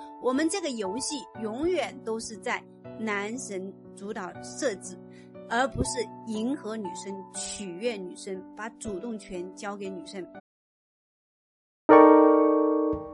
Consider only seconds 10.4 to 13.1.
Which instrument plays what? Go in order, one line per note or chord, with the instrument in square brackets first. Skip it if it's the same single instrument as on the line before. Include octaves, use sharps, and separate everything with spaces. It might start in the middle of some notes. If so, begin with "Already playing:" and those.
[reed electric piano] D#4 A4 A#4 D5 G5 C#6